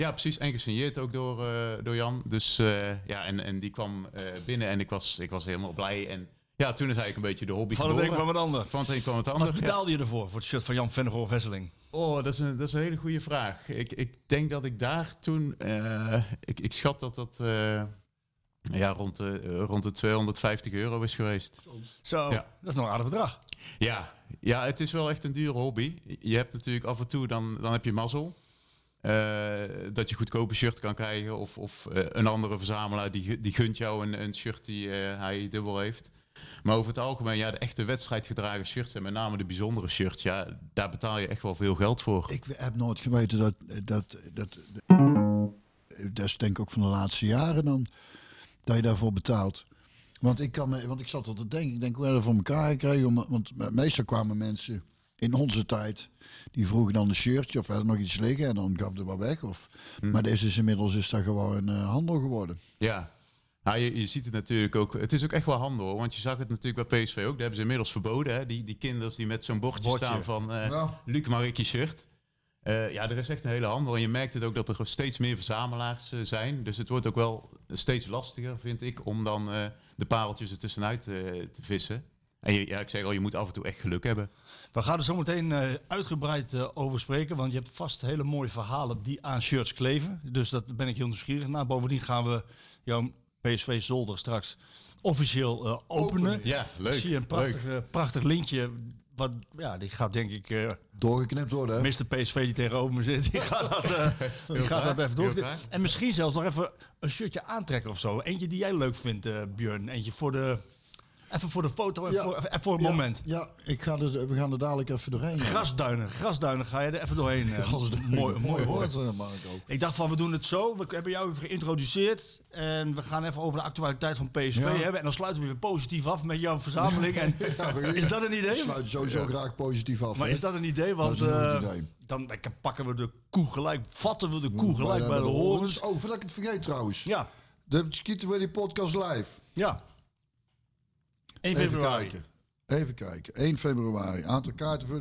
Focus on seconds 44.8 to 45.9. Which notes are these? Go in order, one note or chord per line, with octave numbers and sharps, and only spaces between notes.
F#3
C#3
D3
G#2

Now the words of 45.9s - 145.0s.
dat is denk ik ook van de laatste jaren dan, dat je daarvoor betaalt. Want ik, kan me, want ik zat al te denken, ik denk, hoe hebben we dat voor elkaar gekregen? Want meestal kwamen mensen in onze tijd, die vroegen dan een shirtje of hadden nog iets liggen en dan gaf er wat weg. Of, Maar deze is inmiddels is dat gewoon eh, handel geworden. Ja. Ja, je, je ziet het natuurlijk ook. Het is ook echt wel handel, hoor, want je zag het natuurlijk bij PSV ook. Daar hebben ze inmiddels verboden, hè? Die, die kinders die met zo'n bordje, Bordje. staan van eh Ja. Luc Marikje shirt. Eh, ja, er is echt een hele handel. En je merkt het ook dat er steeds meer verzamelaars eh, zijn. Dus het wordt ook wel steeds lastiger, vind ik, om dan eh, de pareltjes er tussenuit te vissen. En je, ja, ik zeg al, je moet af en toe echt geluk hebben. We gaan er zo meteen uitgebreid over spreken, want je hebt vast hele mooie verhalen die aan shirts kleven. Dus dat ben ik heel nieuwsgierig naar. Bovendien gaan we jouw PSV zolder straks officieel eh, openen. Ja, leuk. Ik zie een prachtig, prachtig lintje. Wat, ja, die gaat denk ik, eh Doorgeknipt worden, hè? Mr. PSV die tegenover me zit, die gaat dat, eh, die gaat dat even door. En misschien zelfs nog even een shirtje aantrekken of zo. Eentje die jij leuk vindt, eh Björn. Eentje voor de, even voor de foto en Ja. voor, en voor het Ja, moment. Ja, ik ga er, we gaan er dadelijk even doorheen. Grasduinen, grasduinen ga je er even doorheen. eh. mooi, mooi woord. eh, Marco. Ik dacht van, we doen het zo. We hebben jou even geïntroduceerd. En we gaan even over de actualiteit van PSV Ja. hebben. En dan sluiten we weer positief af met jouw verzameling. En, we- is dat een Ik idee? sluit sowieso graag positief af. Maar hè. is dat een idee? Want eh, idee. dan dan pakken we de koe gelijk, vatten we de koe gelijk bij de horens. Oh, voordat ik het vergeet trouwens. Ja, De Skieten Willy podcast live. ja. 1 Even kijken. Even kijken. 1 februari. Aantal kaarten.